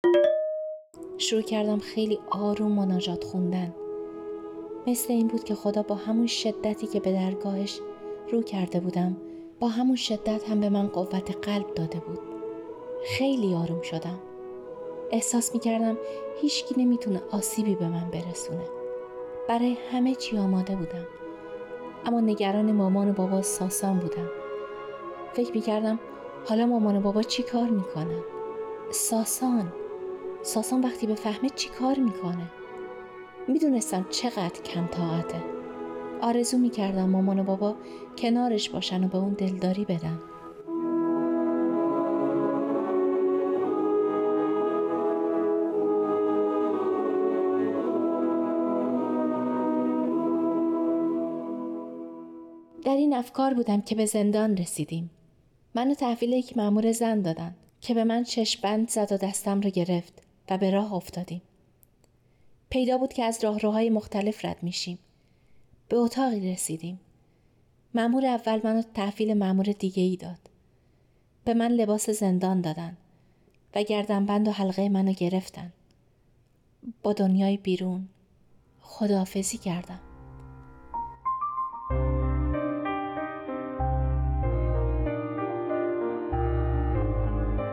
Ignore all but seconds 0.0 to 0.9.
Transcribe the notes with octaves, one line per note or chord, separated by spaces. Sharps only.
F4
D5
D#5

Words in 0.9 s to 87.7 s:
شروع کردم خیلی آروم مناجات خوندن. مثل این بود که خدا با همون شدتی که به درگاهش رو کرده بودم با همون شدت هم به من قوت قلب داده بود. خیلی آروم شدم. احساس می کردم هیچکی نمی‌تونه آسیبی به من برسونه. برای همه چی آماده بودم. اما نگران مامان و بابا ساسان بودم. فکر می کردم حالا مامان و بابا چی کار می‌کنن؟ ساسان. ساسان وقتی به فهمه چی کار می‌کنه؟ می‌دونستم چقدر کم طاقته آرزو می‌کردم مامان و بابا کنارش باشن و به اون دلداری بدن. در این افکار بودم که به زندان رسیدیم. منو تحویل یک مأمور زن دادن. که به من چشم زد و دستم رو گرفت و به راه افتادیم. پیدا بود که از راهروهای مختلف رد میشیم. به اتاقی رسیدیم. مأمور اول منو تحویل مأمور دیگه ای داد. به من لباس زندان دادن و گردنبند و حلقه منو گرفتن. با دنیای بیرون خداحافظی کردم.